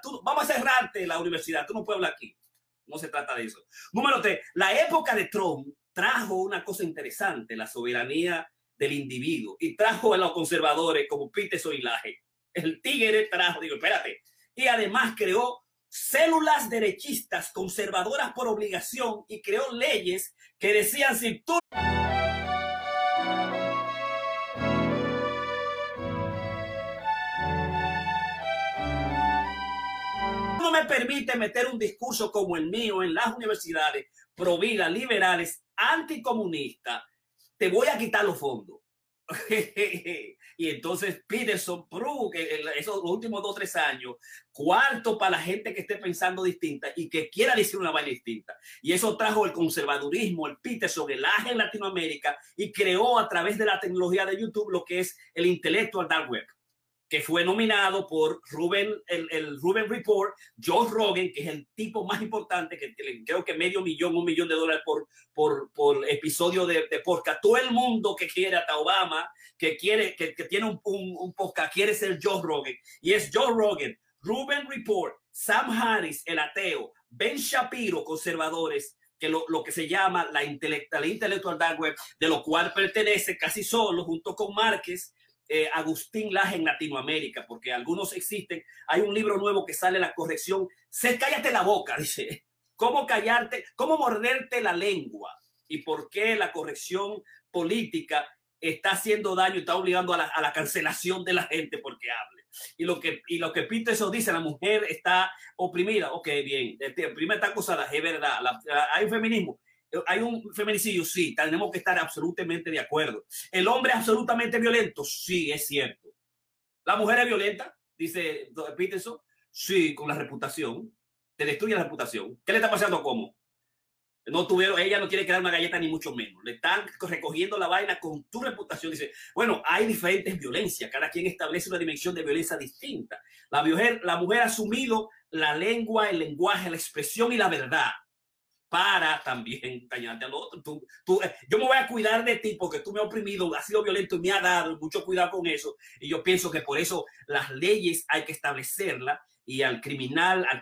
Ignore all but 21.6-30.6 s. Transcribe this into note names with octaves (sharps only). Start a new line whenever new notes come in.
E2 B2 G3 F#5 A5
E5 G5
D5 F#5
D5 F#5
B2 F#3 C#4 E4
C#5 E5
C#5 E5
E2 B2 A3 C#4 E4 C#5 E5
B4 D5
A1 G2 E3 B3 E4 C#5
C#5 E5
F#5 A5
E2 D3 F#3
F#5 A5
E5 G5
C#2 C#3 G3 D4 E5 G5
F#5 A5
G5 B5
A1 A2 G3